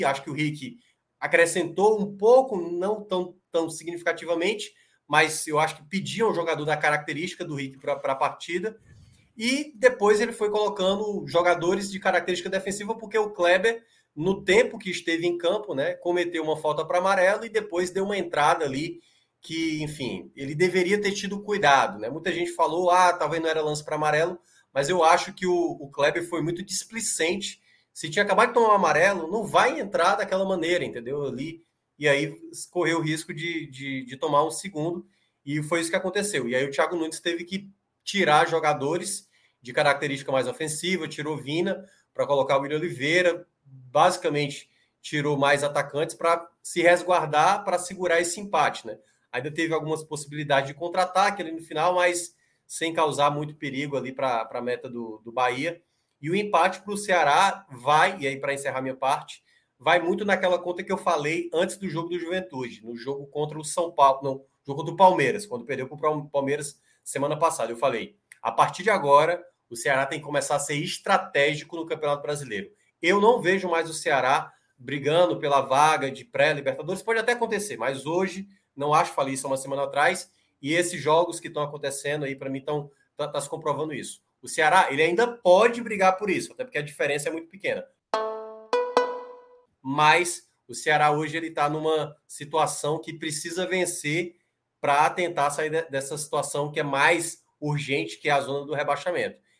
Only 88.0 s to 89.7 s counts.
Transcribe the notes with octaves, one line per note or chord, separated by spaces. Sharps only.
A3
B4
B4